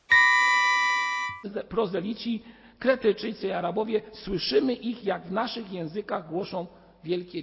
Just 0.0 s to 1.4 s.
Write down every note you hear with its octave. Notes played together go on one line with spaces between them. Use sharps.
B5 D6 A#6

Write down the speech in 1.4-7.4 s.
prozelici, Kretyjczycy i Arabowie, słyszymy ich, jak w naszych językach głoszą wielkie